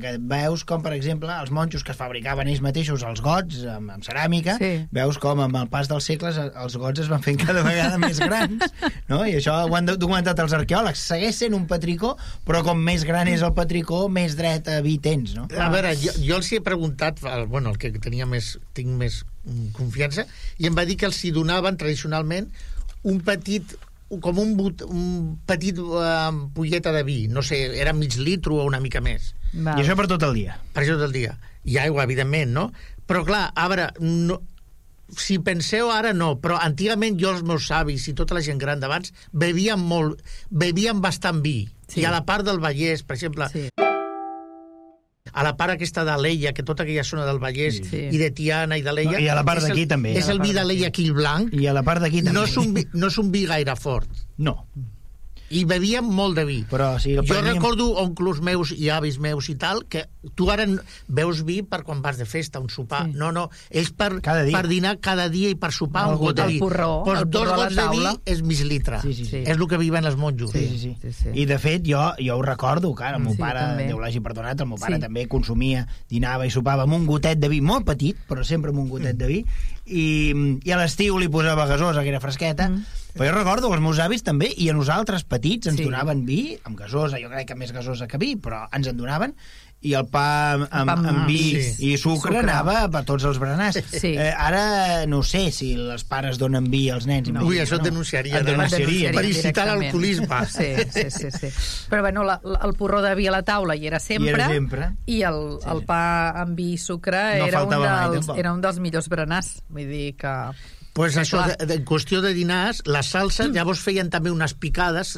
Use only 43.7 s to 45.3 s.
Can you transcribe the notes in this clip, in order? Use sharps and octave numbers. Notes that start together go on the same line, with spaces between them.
E4 G4 E5 G5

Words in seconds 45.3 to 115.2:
a la part aquesta d'Aleia, que tota aquella zona del Vallès, Sí. i de Tiana i d'Aleia... No, i a la part el- d'aquí també. És el vi d'Aleia aquí el blanc, I a la part d'aquí també. no és, un vi, no és un vi gaire fort. No, I bevien molt de vi. però si Jo preníem- recordo oncles meus i avis meus i tal, que tu ara veus vi per quan vas de festa, un sopar. Sí. No, no, és per, per dinar cada dia i per sopar un got de vi. Porró, pues dos gots de vi és mig litre. Sí, sí, sí. És el que viven els monjos. Sí, sí, sí. Sí, sí. I de fet, jo, jo ho recordo, clar, el meu Sí, pare, també. Déu l'hagi perdonat, el meu pare Sí. també consumia, dinava i sopava amb un gotet de vi molt petit, però sempre amb un gotet de vi, i, i a l'estiu li posava gasosa, que era fresqueta, Mm. però jo recordo que els meus avis també, i a nosaltres petits ens Sí. donaven vi, amb gasosa, jo crec que més gasosa que vi, però ens en donaven, i el pa amb, amb, pa amb- amb vi sí. i sucre, Sucre. anava per tots els berenars. Sí. Eh, ara no sé si els pares donen vi als nens. No. Ui, això et no? denunciaria. Et no? denunciaria. Per incitar l'alcoholisme. Sí, sí, sí, sí. Però bueno, la, la, el porró de vi a la taula hi era sempre. Hi era sempre. I el, Sí, el pa amb vi i sucre No era, un mai, dels, tampoc. era un dels millors berenars. Vull dir que... pues això, de, de, en qüestió de dinars, les salses, llavors feien també unes picades,